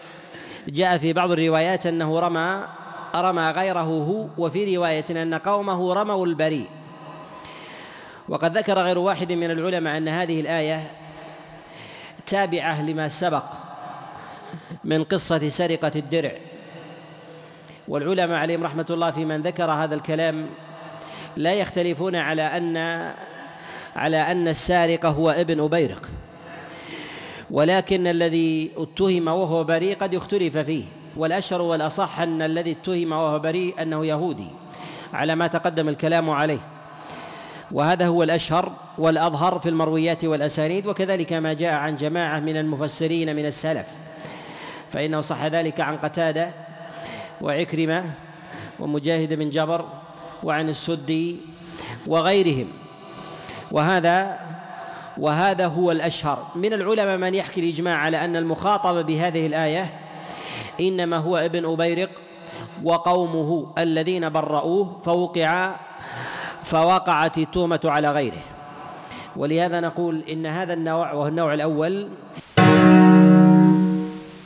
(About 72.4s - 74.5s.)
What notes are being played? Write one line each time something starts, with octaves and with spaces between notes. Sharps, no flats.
D#3 F#3